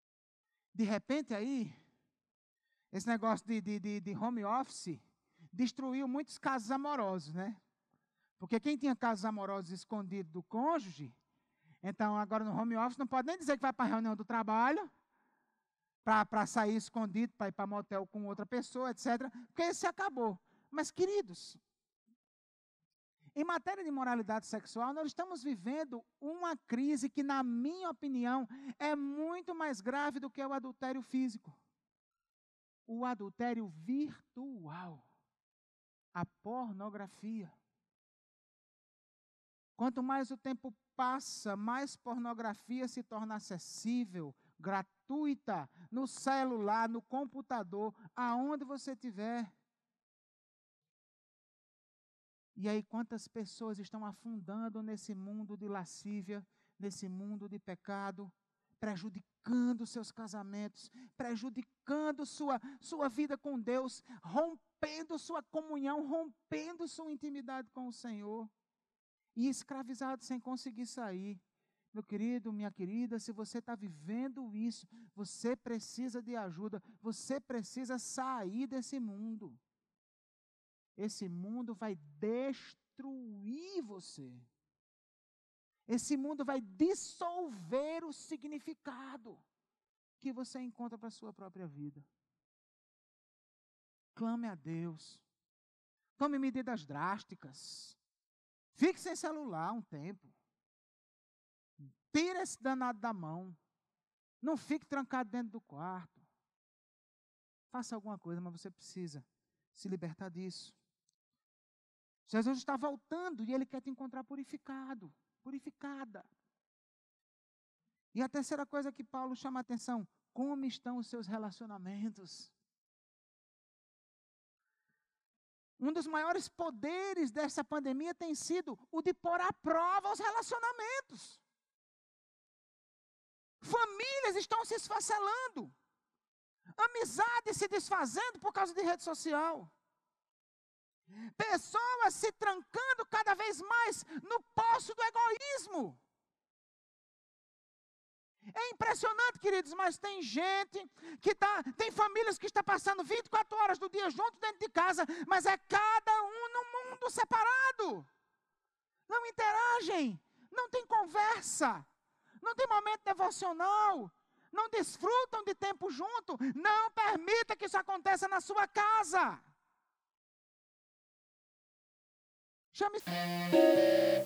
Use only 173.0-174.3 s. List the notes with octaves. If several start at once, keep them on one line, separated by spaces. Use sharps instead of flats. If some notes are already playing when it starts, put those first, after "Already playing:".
F3 F5
C#4 E4 F4 C#5 D#5 F#5
C2 D5 D#5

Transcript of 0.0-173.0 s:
De repente aí, esse negócio de, de, de, home office destruiu muitos casos amorosos, né? Porque quem tinha casos amorosos escondidos do cônjuge, então agora no home office não pode nem dizer que vai para a reunião do trabalho, para sair escondido, para ir para motel com outra pessoa, etc. Porque esse acabou. Mas, queridos, em matéria de moralidade sexual, nós estamos vivendo uma crise que, na minha opinião, é muito mais grave do que o adultério físico. O adultério virtual, a pornografia. Quanto mais o tempo passa, mais pornografia se torna acessível, gratuita, no celular, no computador, aonde você estiver. E aí, quantas pessoas estão afundando nesse mundo de lascívia, nesse mundo de pecado, prejudicando seus casamentos, prejudicando sua, sua vida com Deus, rompendo sua comunhão, rompendo sua intimidade com o Senhor, e escravizado sem conseguir sair. Meu querido, minha querida, se você está vivendo isso, você precisa de ajuda, você precisa sair desse mundo esse mundo vai destruir você. Esse mundo vai dissolver o significado que você encontra para a sua própria vida. Clame a Deus. Tome medidas drásticas. Fique sem celular um tempo. Tire esse danado da mão. Não fique trancado dentro do quarto. Faça alguma coisa, mas você precisa se libertar disso. Jesus está voltando e ele quer te encontrar purificado, purificada. E a terceira coisa que Paulo chama a atenção: como estão os seus relacionamentos? Um dos maiores poderes dessa pandemia tem sido o de pôr à prova os relacionamentos. Famílias estão se esfacelando, amizades se desfazendo por causa de rede social. Pessoas se trancando cada vez mais no poço do egoísmo. É impressionante, queridos, mas tem gente que está, tem famílias que estão passando 24 horas do dia junto dentro de casa, mas é cada um num mundo separado. Não interagem, não tem conversa, não tem momento devocional, não desfrutam de tempo junto. Não permita que isso aconteça na sua casa. Chame